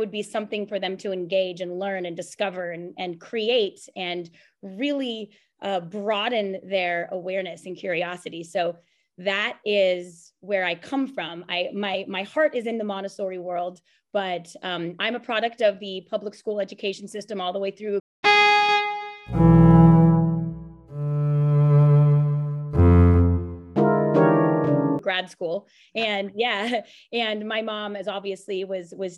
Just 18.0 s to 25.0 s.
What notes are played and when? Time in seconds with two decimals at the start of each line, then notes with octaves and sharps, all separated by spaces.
18.24 G#4
19.31 B1 E3
20.92 D3
22.75 F2
23.76 D3 G#3 E4 F4 A#4
24.14 D#3 E3 D4 G4 A#4 C#5
24.64 C#3 D4